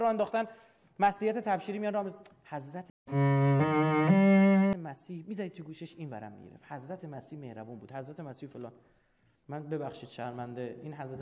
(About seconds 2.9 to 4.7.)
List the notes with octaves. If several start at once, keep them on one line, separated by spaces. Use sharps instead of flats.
C#3
D#3
G3